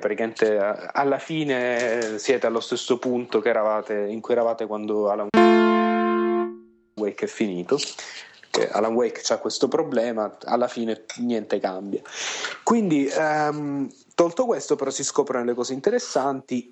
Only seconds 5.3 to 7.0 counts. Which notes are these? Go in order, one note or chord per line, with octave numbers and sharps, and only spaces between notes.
A3 F4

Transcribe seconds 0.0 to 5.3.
praticamente eh, alla fine eh, siete allo stesso punto eravate, in cui eravate quando Alan